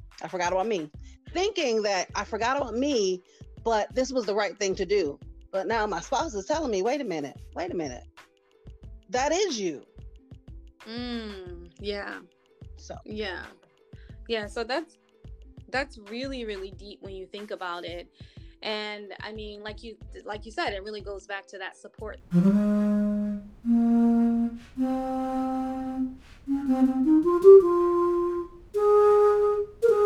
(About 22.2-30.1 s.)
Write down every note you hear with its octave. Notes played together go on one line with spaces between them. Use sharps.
F3
G3
G#3
A#3
C4
C#4
C4
C4
D#4
F4
G4
F4
G#4
A#4
G#4